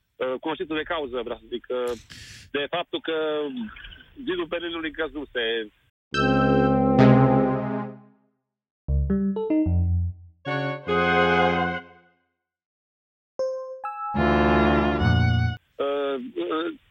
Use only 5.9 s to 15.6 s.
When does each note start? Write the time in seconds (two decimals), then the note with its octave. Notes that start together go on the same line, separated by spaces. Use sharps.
6.14 C#2 C4 E6 G6
6.98 C3 G#3
8.88 C#2
9.10 G3
9.36 A4
9.50 D#4
9.66 F2
10.46 C#3 D4 F#4 C#5
10.87 F2 G#4 C5 F#5
13.39 C5
13.84 G#5 E6
14.17 D2 E3 F4
15.01 F2 A#2 F#5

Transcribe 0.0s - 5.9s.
uh, cunoștință de cauză, vreau să zic, uh, de faptul că zidul Berlinului căzuse,